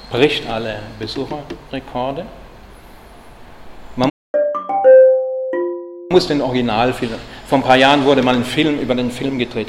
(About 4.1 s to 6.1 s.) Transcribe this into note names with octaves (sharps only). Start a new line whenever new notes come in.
D5
D6
G5
C5
F4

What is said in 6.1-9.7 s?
muss den Originalfilm, vor ein paar Jahren wurde mal ein Film über den Film gedreht,